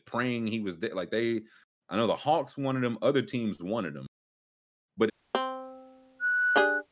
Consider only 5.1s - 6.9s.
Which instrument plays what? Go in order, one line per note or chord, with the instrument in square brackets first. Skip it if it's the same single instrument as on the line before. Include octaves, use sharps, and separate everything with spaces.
[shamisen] C4
[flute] F#6
[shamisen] D4 G4 G#4